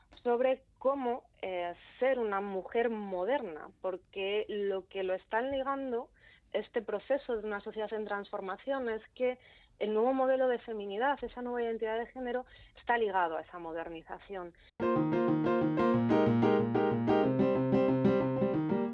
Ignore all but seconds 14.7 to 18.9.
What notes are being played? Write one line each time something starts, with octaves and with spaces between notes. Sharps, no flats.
A#3 F4 C5
D#3
A#3 F4 C5
D#3
A#3 F4 C5
D#3
A#3 F4 C5
A#2
G#3 D#4 G4 A#4
A#2
G#3 D#4 G4 A#4
A#2
G#3 D#4 G4 A#4
A#2
G#3 D#4 G4 A#4
C3
G3 C4
C3
G3 C4
C3
G3 C4
C3
G3 C4
D#3
G3 A#3